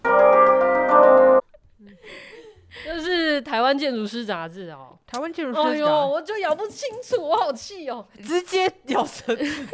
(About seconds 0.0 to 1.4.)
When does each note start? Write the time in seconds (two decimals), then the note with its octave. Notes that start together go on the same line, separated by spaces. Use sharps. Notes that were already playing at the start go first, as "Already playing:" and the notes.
0.04 C3 G3 A#4
0.19 G#4
0.32 G4
0.46 G4
0.61 F4
0.75 D#4
0.89 C3 F3 G#3 D4
1.03 C4
1.17 C4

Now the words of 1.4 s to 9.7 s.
就是《台湾建筑师杂志》哦，《台湾建筑师杂志》。哎呦，我就咬不清楚，我好气哦！直接咬成。